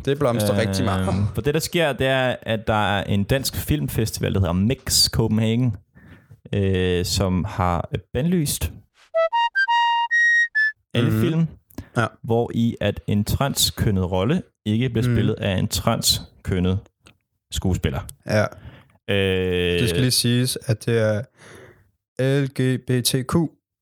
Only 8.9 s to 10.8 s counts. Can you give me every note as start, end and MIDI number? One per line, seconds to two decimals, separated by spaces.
9.15 9.26 76
9.33 9.47 82
9.55 9.64 91
9.68 10.05 82
10.11 10.43 94
10.55 10.67 93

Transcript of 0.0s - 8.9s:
Det blomstrer øh, rigtig meget. For det, der sker, det er, at der er en dansk filmfestival, der hedder Mix Copenhagen, øh, som har bandlyst